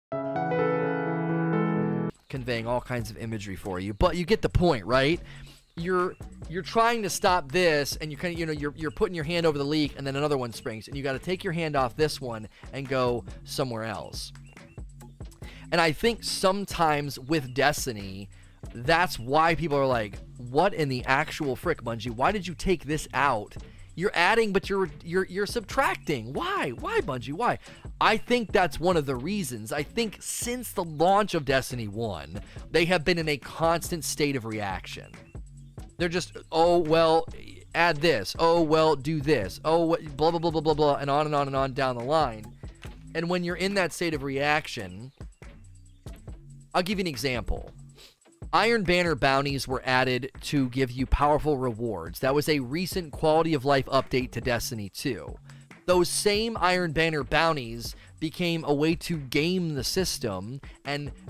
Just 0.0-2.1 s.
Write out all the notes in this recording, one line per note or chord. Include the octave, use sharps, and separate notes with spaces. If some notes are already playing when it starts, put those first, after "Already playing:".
C#3 E5
E3 F#5
B4
C#3 A4
C#3
E3
E3
G#3 A4
B2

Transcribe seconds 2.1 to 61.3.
conveying all kinds of imagery for you but you get the point right you're you're trying to stop this and you kind of you know you're, you're putting your hand over the leak and then another one springs and you got to take your hand off this one and go somewhere else and i think sometimes with destiny that's why people are like what in the actual frick bungie why did you take this out You're adding, but you're you're you're subtracting. Why? Why, Bungie? Why? I think that's one of the reasons. I think since the launch of Destiny 1, they have been in a constant state of reaction. They're just, oh, well, add this. Oh, well, do this. Oh, blah, blah, blah, blah, blah, blah, and on and on and on down the line. And when you're in that state of reaction, I'll give you an example. Iron Banner bounties were added to give you powerful rewards. That was a recent quality of life update to Destiny 2. Those same Iron Banner bounties became a way to game the system and